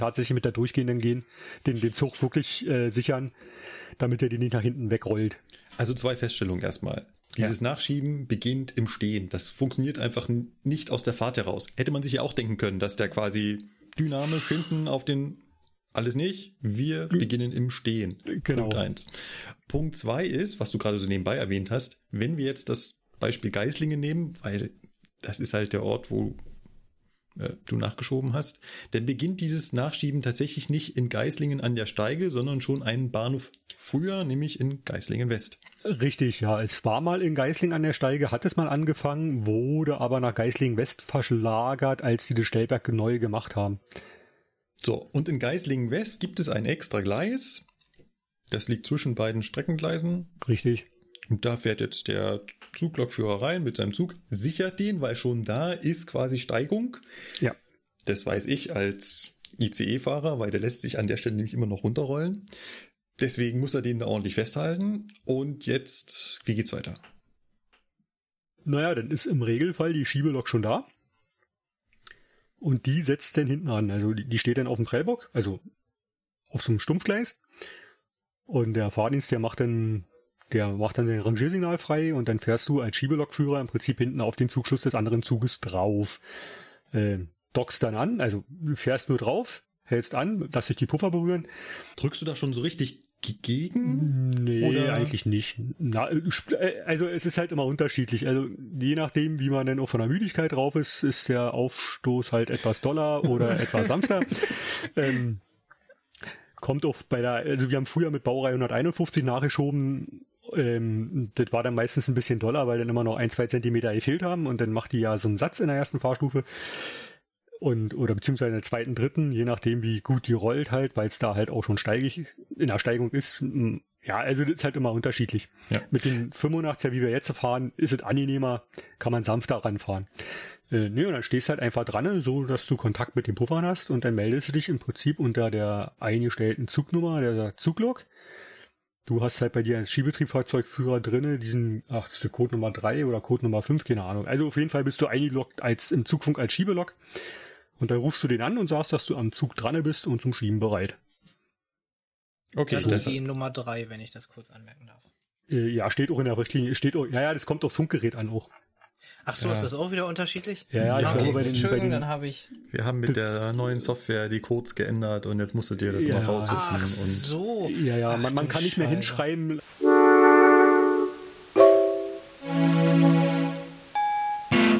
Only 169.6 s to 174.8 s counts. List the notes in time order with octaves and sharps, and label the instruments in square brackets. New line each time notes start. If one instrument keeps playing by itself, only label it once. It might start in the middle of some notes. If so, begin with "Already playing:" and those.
[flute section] D4 F#4 G#4 A4
[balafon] E4 G4 C5 C#5 E5 C#6
[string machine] E3 C#4
[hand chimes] G#5
[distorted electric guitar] G3 A3 [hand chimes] B3 F4